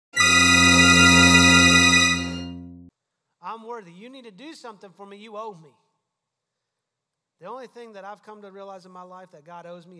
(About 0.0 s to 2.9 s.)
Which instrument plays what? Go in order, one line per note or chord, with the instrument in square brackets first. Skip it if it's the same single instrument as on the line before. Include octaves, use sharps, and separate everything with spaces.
[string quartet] F2 F6 [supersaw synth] D#6 B6